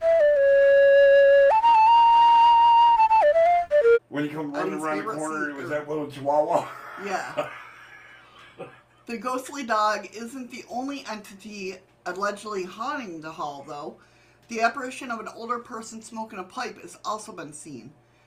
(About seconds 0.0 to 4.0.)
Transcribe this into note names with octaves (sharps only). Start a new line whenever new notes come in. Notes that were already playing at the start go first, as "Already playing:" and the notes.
E5
D5
C#5
A5
A#5
A5
A#5
A5
A5
D5
E5
F5
D5
A#4